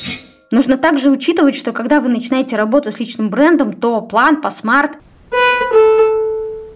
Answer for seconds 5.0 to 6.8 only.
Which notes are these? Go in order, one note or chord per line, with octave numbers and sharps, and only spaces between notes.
B4
A4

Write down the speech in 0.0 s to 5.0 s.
Нужно также учитывать, что когда вы начинаете работу с личным брендом, то план по смарт–